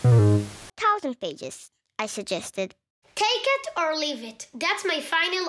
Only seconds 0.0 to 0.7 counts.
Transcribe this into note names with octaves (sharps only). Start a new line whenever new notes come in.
B2
A#2
G#2